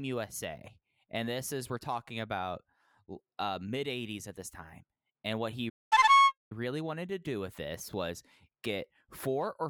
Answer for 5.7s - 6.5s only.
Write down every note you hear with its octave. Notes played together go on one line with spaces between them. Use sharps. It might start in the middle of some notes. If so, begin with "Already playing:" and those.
A5
C6
A5
C#6